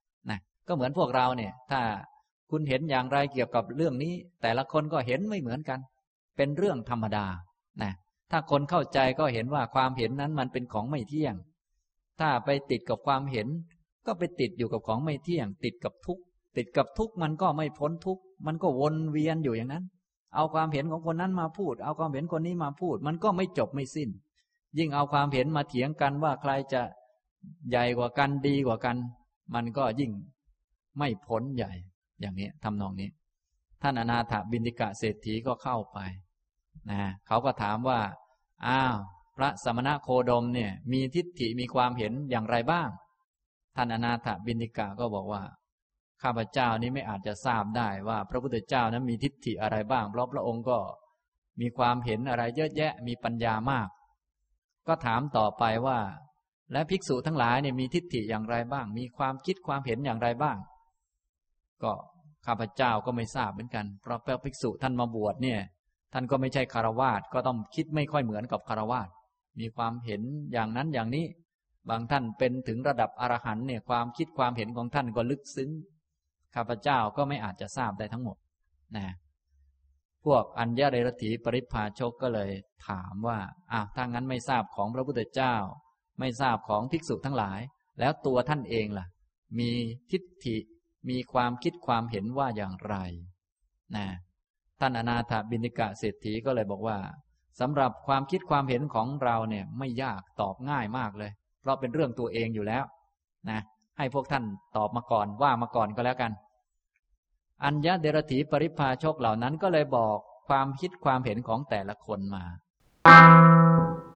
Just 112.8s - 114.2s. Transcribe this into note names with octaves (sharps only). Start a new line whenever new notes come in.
E3 C4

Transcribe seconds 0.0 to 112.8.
นะก็เหมือนพวกเราเนี่ย ถ้าคุณเห็นอย่างไรเกี่ยวกับเรื่องนี้ แต่ละคนก็เห็นไม่เหมือนกันเป็นเรื่องธรรมดานะถ้าคนเข้าใจก็เห็นว่าความเห็นนั้นมันเป็นของไม่เที่ยงถ้าไปติดกับความเห็นก็ไปติดอยู่กับของไม่เที่ยง ติดกับทุกข์ติดกับทุกข์มันก็ไม่พ้นทุกข์มันก็วนเวียนอยู่อย่างนั้นเอาความเห็นของคนนั้นมาพูด เอาความเห็นคนนี้มาพูด มันก็ไม่จบไม่สิ้นยิ่งเอาความเห็นมาเถียงกันว่าใครจะใหญ่กว่ากันดีกว่ากันมันก็ยิ่งไม่พ้นใหญ่อย่างนี้ทำนองนี้ท่านอนาถบินิกะเศรษฐีก็เข้าไปนะเขาก็ถามว่าอ้าวพระสมณะโคดมเนี่ย มีทิฏฐิมีความเห็นอย่างไรบ้างท่านอนาถบินิกะก็บอกว่าข้าพเจ้านี้ไม่อาจจะทราบได้ว่า พระพุทธเจ้านั้นมีทิฏฐิอะไรบ้าง เพราะพระองค์ก็มีความเห็นอะไรเยอะแยะ มีปัญญามากก็ถามต่อไปว่าและภิกษุทั้งหลายเนี่ยมีทิฏฐิอย่างไรบ้าง มีความคิดความเห็นอย่างไรบ้างก็ข้าพเจ้าก็ไม่ทราบเหมือนกัน เพราะพระภิกษุท่านมาบวชเนี่ยท่านก็ไม่ใช่คารวาสก็ต้องคิดไม่ค่อยเหมือนกับคารวาสมีความเห็นอย่างนั้นอย่างนี้บางท่านเป็นถึงระดับอรหันเนี่ยความคิดความเห็นของท่านก็ลึกซึ้งข้าพเจ้าก็ไม่อาจจะทราบได้ทั้งหมดนะพวกอัญญาเรรถีปริพาชกก็เลยถามว่าอ้าวถ้างั้นไม่ทราบของพระพุทธเจ้าไม่ทราบของภิกษุทั้งหลายแล้วตัวท่านเองล่ะมีทิฏฐิมีความคิดความเห็นว่าอย่างไรนะท่านอนาถบินิกะเศรษฐีก็เลยบอกว่าสำหรับความคิดความเห็นของเราเนี่ยไม่ยากตอบง่ายมากเลย เพราะเป็นเรื่องตัวเองอยู่แล้วนะให้พวกท่านตอบมาก่อนว่ามาก่อนก็แล้วกันอัญญาเดรถีปริพาชกเหล่านั้นก็เลยบอกความคิดความเห็นของแต่ละคนมา